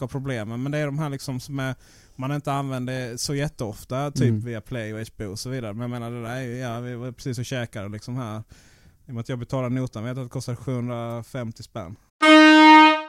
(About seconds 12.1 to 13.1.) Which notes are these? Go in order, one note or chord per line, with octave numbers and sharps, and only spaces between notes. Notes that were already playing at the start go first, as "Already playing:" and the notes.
D#4